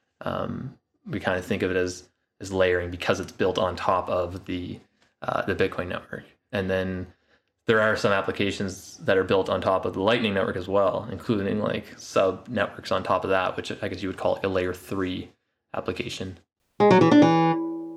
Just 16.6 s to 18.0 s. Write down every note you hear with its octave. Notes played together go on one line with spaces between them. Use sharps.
G#3
F#3
E3
D4
E3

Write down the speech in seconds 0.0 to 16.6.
um, we kind of think of it as as layering because it's built on top of the uh, the Bitcoin network. And then there are some applications that are built on top of the Lightning network as well, including like sub networks on top of that, which I guess you would call like a layer three application.